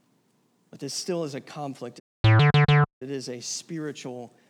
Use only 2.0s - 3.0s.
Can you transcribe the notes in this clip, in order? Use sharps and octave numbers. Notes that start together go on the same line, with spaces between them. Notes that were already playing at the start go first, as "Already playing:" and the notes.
A2
D3
D3
D3